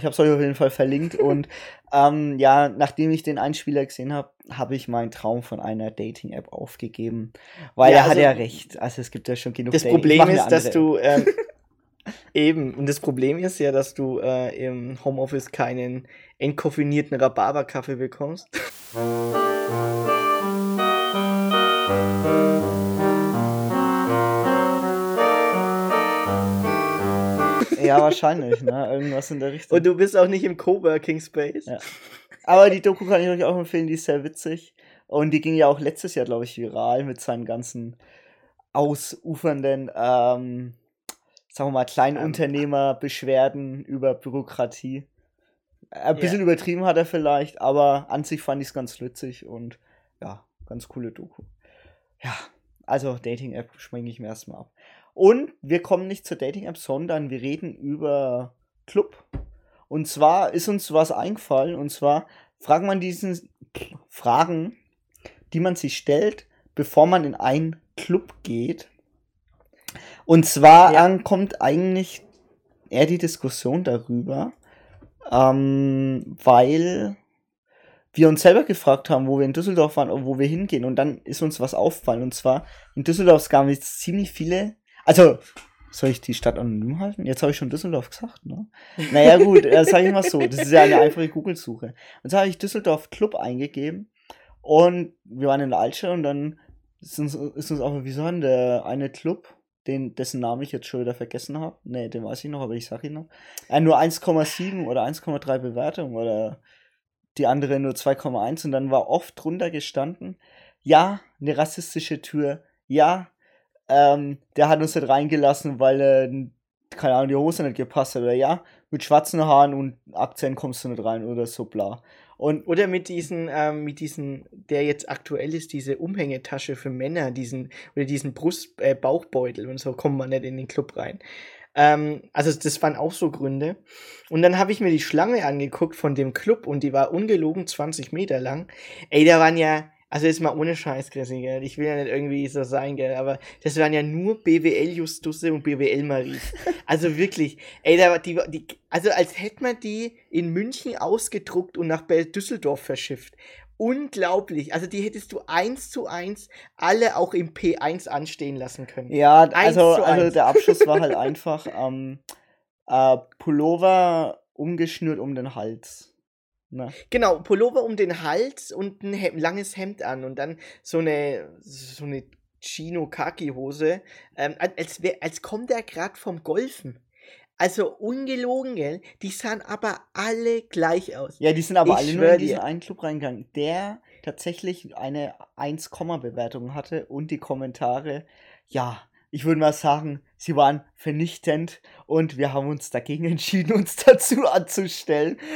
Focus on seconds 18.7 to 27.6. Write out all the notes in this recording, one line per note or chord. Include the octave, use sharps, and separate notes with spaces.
A#2
A3 D4 G4 D5
A#2
A3 D4 G4 D5
G3
A#3 F#4 A#4 D#5
G3
A#3 F#4 A#4 D#5
G2
D#3 G3
G2
D#3 G3
A#2
F#3 C4
A#2
F#3 C4
F#3
A#3 D#4 A4 D5
F#3
A#3 D#4 A4 D5
G2
D#3 A3 D4 G4
G2
D#3 A3 D4 G4